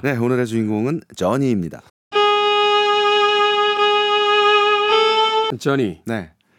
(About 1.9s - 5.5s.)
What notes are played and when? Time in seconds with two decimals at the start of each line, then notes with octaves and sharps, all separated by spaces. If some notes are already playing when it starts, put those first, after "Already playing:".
2.14 G#4
3.78 G#4
4.89 A4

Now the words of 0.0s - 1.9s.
네 오늘의 주인공은 저니입니다.